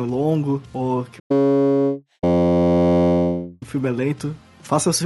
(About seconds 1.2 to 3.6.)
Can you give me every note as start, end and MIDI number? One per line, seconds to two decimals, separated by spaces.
1.31 1.91 49
2.24 3.51 41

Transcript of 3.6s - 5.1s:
o filme é lento, faça-se